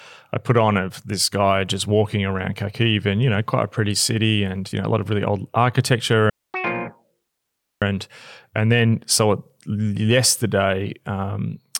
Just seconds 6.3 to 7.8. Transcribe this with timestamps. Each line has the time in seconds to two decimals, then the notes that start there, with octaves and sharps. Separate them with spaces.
6.54 F#4
6.64 B1 A#2 F3 F4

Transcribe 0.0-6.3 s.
I put on of this guy just walking around Kharkiv and, you know, quite a pretty city and, you know, a lot of really old architecture.